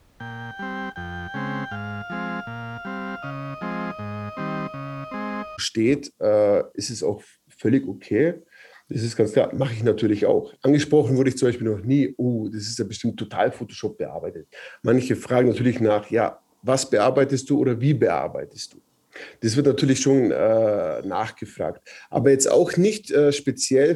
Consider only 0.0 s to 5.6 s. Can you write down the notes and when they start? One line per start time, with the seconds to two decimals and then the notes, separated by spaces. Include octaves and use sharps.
0.20 A#2 G5
0.59 G3 C4
0.96 F2 G5
1.34 C#3 G#3 C4
1.71 G#2 F5
2.10 F3 G#3 C4
2.47 A#2
2.85 G3 C4
3.22 C#3 D#5
3.61 F3 G#3 C4
3.99 G#2
4.37 D#3 G3 C4
4.74 C#3
5.11 G#3 C4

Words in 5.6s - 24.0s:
steht, äh, ist es auch völlig okay. Das ist ganz klar, mache ich natürlich auch. Angesprochen wurde ich zum Beispiel noch nie, oh, das ist ja bestimmt total Photoshop bearbeitet. Manche fragen natürlich nach, ja, was bearbeitest du oder wie bearbeitest du? Das wird natürlich schon äh, nachgefragt. Aber jetzt auch nicht äh, speziell